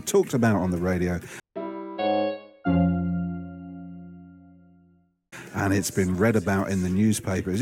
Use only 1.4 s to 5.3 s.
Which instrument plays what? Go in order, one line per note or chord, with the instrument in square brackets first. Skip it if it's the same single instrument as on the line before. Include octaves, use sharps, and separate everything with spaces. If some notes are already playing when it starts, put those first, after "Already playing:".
[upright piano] G3 E4
[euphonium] G#2 [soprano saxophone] C#5 [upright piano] F#5
[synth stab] F2 F3 C#4 F5 F6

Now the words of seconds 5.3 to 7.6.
and it's been read about in the newspapers.